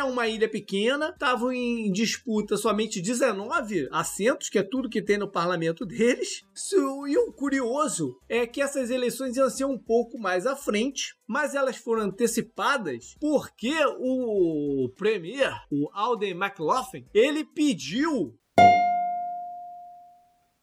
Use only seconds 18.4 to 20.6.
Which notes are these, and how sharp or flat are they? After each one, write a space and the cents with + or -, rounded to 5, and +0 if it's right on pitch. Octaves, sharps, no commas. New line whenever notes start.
F5 +20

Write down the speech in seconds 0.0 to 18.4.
uma ilha pequena, estavam em disputa somente 19 assentos, que é tudo que tem no parlamento deles. E o curioso é que essas eleições iam ser um pouco mais à frente, mas elas foram antecipadas porque o premier, o Alden McLaughlin, ele pediu